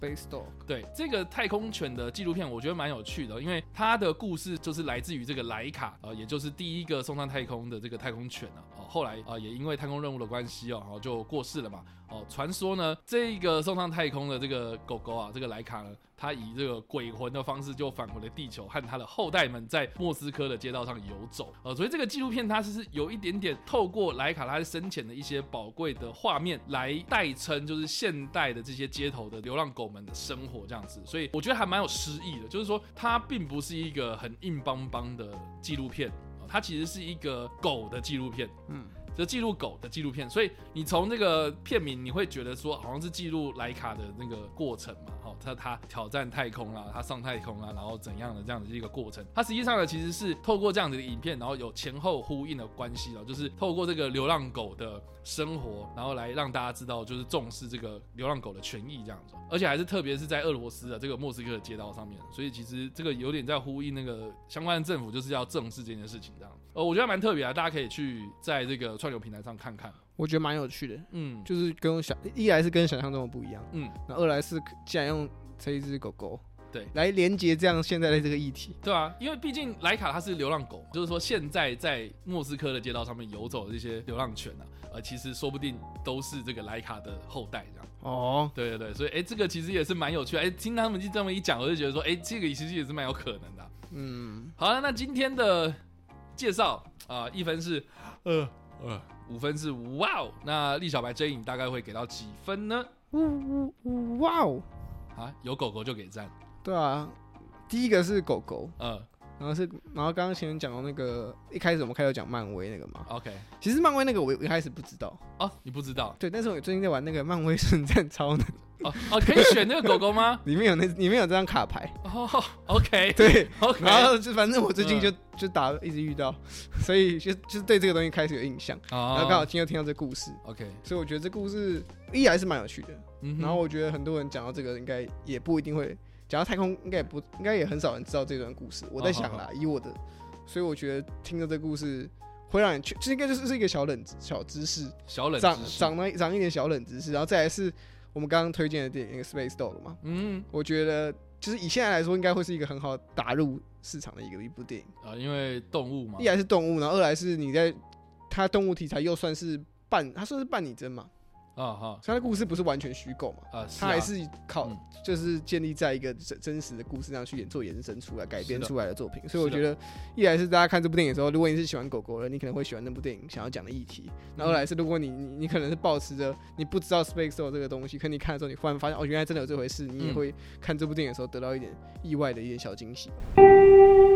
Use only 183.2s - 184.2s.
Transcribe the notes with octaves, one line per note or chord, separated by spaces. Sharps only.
G4